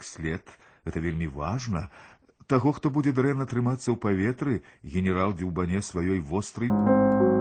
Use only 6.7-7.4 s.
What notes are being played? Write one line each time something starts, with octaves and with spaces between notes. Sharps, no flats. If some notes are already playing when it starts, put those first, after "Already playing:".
Already playing: A1 G#2
C4
F#3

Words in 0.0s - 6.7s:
след. Это вельмі важна. Таго, хто будзе дрэнна трымацца ў паветры, генерал дзюбане сваёй вострай